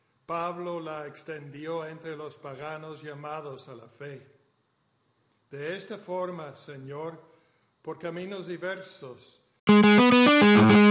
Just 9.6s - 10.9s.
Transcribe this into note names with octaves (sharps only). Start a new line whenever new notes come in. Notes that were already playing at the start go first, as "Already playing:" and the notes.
G#3
G#3
B3
B3
D4
G#3
A2
G#3